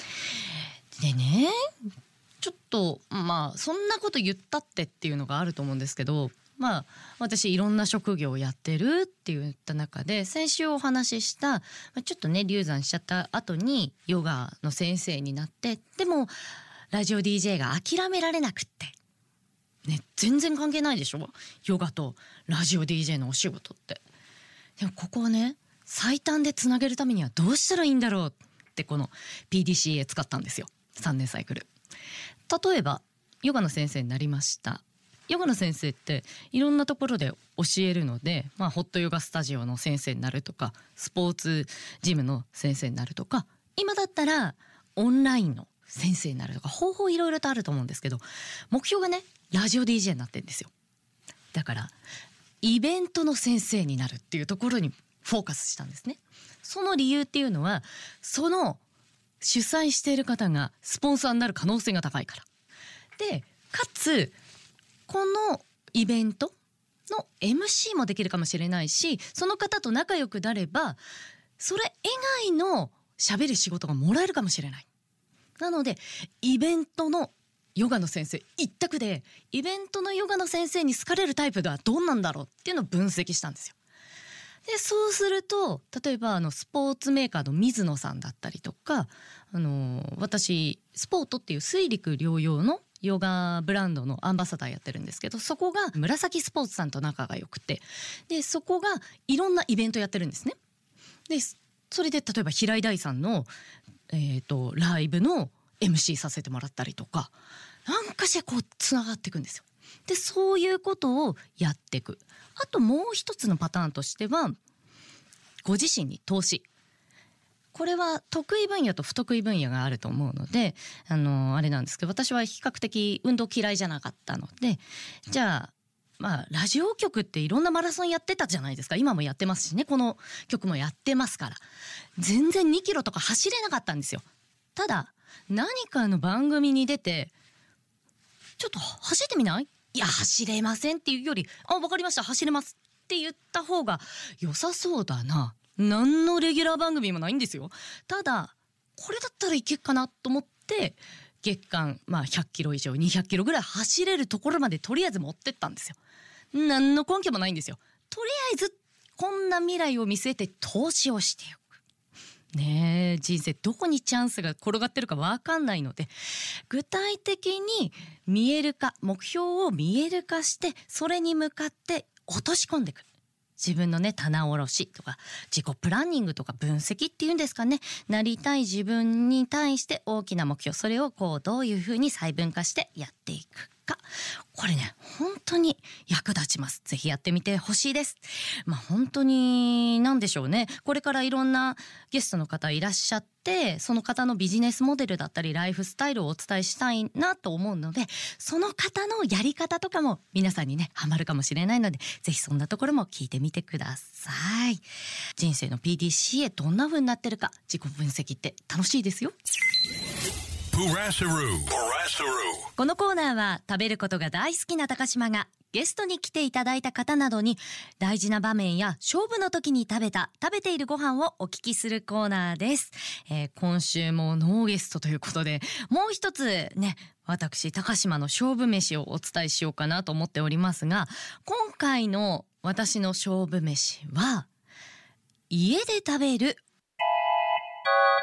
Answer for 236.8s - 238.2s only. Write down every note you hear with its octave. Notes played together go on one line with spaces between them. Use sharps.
E5 F5 G#5 A5 B5
C#5 E5 G5 C#6 D#6 F#6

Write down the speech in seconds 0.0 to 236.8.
でねちょっとまあそんなこと言ったってっていうのがあると思うんですけどまあ私いろんな職業をやってるって言った中で先週お話ししたちょっとね流産しちゃった後にヨガの先生になってでも ラジオ DJ が諦められなくって。ね、全然関係ないでしょ？ヨガと ラジオ DJ のお仕事って。でもここをね、最短でつなげるためにはどうしたらいいんだろうってこの PDCA 使ったんですよ。3年サイクル。例えば、ヨガの先生になりました。ヨガの先生っていろんなところで教えるので、まあ、ホットヨガスタジオの先生になるとかスポーツジムの先生になるとか今だったらオンラインの先生になるとか方法いろいろとあると思うんですけど 目標がねラジオ DJ になってんですよ。だからイベントの先生になるっていうところにフォーカスしたんですね。その理由っていうのはその主催している方がスポンサーになる可能性が高いから。でかつこのイベント の MC もできるかもしれないしその方と仲良くなれば それ以外の喋る仕事がもらえるかもしれない。なのでイベントのヨガの先生一択でイベントのヨガの先生に好かれるタイプではどんなんだろうっていうのを分析したんですよ。でそうすると例えばあのスポーツメーカーの水野さんだったりとかあの私スポートっていう水陸両用のヨガブランドのアンバサダーやってるんですけどそこが紫スポーツさんと仲が良くてでそこがいろんなイベントやってるんですね。でそれで例えば平井大さんの、えっ、と、ライブの MC させてもらったりとか、なんかしらこう繋がっていくんですよ。で、そういうことをやっていく。あともう一つのパターンとしては、ご自身に投資。これは得意分野と不得意分野があると思うので、あの、あれなんですけど、私は比較的運動嫌いじゃなかったので、じゃあ、まあ、ラジオ局っていろんなマラソンやってたじゃないですか。今もやってますしね。この曲もやってますから。全然2キロとか走れなかったんですよ。ただ、何かの番組に出て、ちょっと走ってみない？いや、走れませんっていうより、あ、わかりました、走れますって言った方が良さそうだな。何のレギュラー番組もないんですよ。ただ、これだったらいけっかなと思って、月間、まあ100キロ以上、200キロぐらい走れるところまでとりあえず持ってったんですよ。何の根拠もないんですよ。とりあえず、こんな未来を見据えて投資をしておく。ねえ、人生どこにチャンスが転がってるかわかんないので、具体的に見える化、目標を見える化して、それに向かって落とし込んでいく。自分のね、棚卸しとか、自己プランニングとか分析っていうんですかね。なりたい自分に対して大きな目標、それをこう、どういうふうに細分化してやっていくか。これね、本当に役立ちます。ぜひやってみてほしいです。まあ本当に、なんでしょうね。これからいろんなゲストの方いらっしゃって、その方のビジネスモデルだったり、ライフスタイルをお伝えしたいなと思うので、その方のやり方とかも皆さんにね、ハマるかもしれないので、ぜひそんなところも聞いてみてください。人生の PDCA どんな風になってるか、自己分析って楽しいですよ。このコーナーは食べることが大好きな高島がゲストに来ていただいた方などに大事な場面や勝負の時に食べた、食べているご飯をお聞きするコーナーです。えー、今週もノーゲストということで、もう一つね、私、高島の勝負飯をお伝えしようかなと思っておりますが、今回の私の勝負飯は、家で食べる